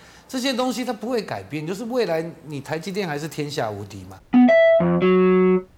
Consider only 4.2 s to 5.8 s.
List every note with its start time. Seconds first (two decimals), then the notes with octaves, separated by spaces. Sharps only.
4.34 B3
4.49 E5
4.80 F2
5.02 F#3